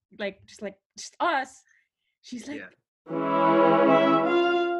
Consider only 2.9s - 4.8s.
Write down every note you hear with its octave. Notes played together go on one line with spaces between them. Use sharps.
E3 G#3 C#4 E4
E4 E5
F4 F5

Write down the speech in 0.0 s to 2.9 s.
like just like just us, she's like Yeah.